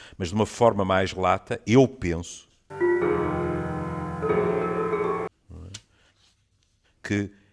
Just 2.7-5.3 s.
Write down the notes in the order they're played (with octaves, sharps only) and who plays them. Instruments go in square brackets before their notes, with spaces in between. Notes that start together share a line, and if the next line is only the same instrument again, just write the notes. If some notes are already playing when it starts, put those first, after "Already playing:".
Already playing: [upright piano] G2 D3 G3
[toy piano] F4
[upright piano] F1 D#2 D#3 [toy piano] G#4
[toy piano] A4
[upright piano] A#1 A2 F#3 [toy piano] G#4
[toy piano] G#4
A#4
A4
G#4
G4